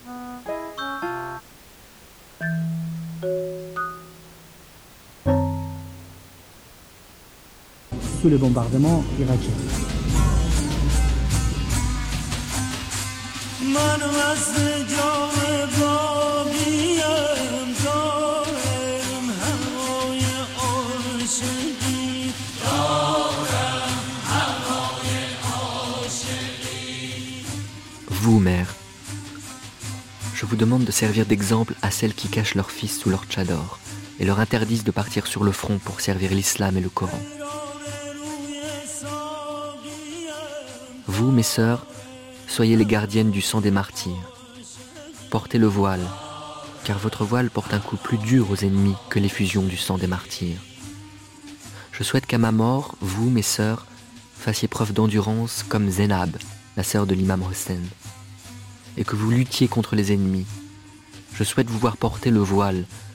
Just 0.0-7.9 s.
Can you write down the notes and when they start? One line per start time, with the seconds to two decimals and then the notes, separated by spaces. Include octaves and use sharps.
0.03 B3
0.46 E4 G#4 D#5
0.78 C#4 C#6 E6 G6
1.02 C3 F4 A5
2.41 E3 G6 A6
3.23 F#4 C#5
3.76 D#6 F#6
5.26 F#2 D#3 C4 C#5 A5 A#5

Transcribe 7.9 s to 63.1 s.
sous le bombardement irakien. Vous, mère, je vous demande de servir d'exemple à celles qui cachent leurs fils sous leur tchador et leur interdisent de partir sur le front pour servir l'islam et le Coran. Vous, mes sœurs, soyez les gardiennes du sang des martyrs. Portez le voile, car votre voile porte un coup plus dur aux ennemis que l'effusion du sang des martyrs. Je souhaite qu'à ma mort, vous, mes sœurs, fassiez preuve d'endurance comme Zénab, la sœur de l'imam Hossein et que vous luttiez contre les ennemis. Je souhaite vous voir porter le voile,